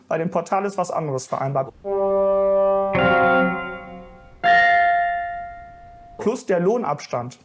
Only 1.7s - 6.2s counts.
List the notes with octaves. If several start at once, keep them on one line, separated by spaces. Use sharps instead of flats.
G3
F#3 C4 F5
F5 A6 A#6